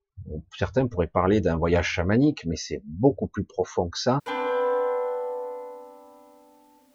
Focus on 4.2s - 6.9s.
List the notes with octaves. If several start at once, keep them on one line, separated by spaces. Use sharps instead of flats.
B3 C4 D4 B4